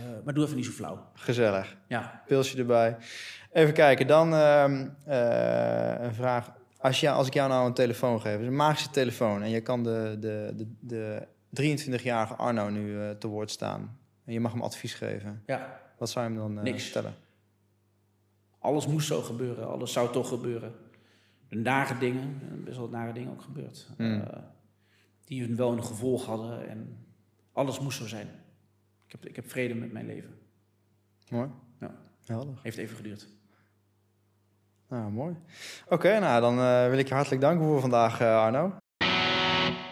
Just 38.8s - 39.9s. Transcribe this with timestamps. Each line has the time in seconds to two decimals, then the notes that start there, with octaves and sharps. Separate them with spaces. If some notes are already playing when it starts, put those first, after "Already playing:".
39.02 E2 F#3